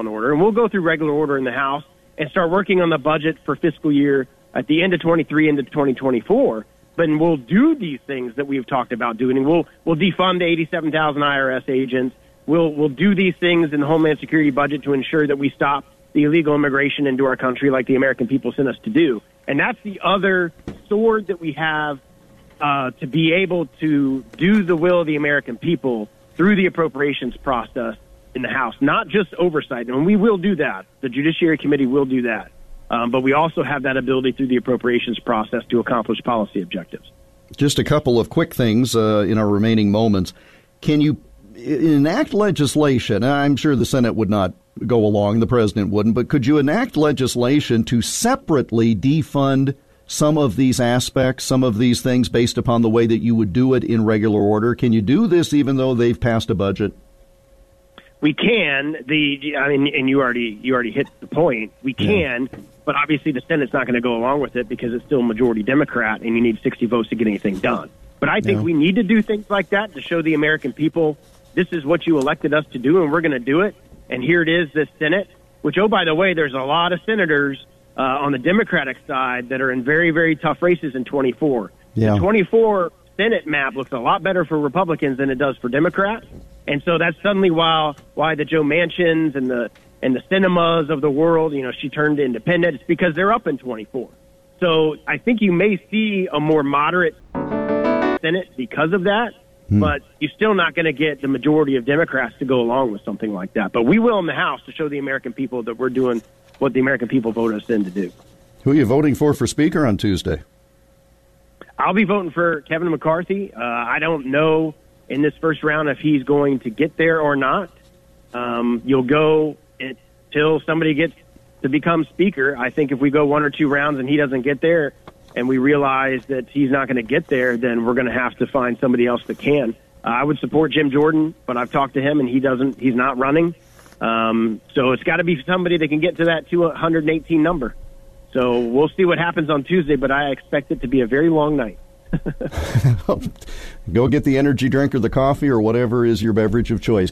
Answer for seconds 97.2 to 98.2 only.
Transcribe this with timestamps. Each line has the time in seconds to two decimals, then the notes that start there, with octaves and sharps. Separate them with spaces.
97.34 F#2 F#3 B3
97.37 D3
97.51 A3 D4
97.69 A3 D4
97.84 B3 E4
98.02 D4 F#4